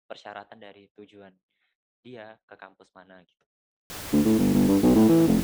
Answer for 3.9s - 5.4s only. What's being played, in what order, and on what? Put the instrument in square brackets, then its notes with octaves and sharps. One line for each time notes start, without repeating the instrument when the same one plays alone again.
[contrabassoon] D2
A2
G1
G1
G2
B1
A2
E3
F1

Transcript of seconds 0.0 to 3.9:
persyaratan dari tujuan dia ke kampus mana gitu.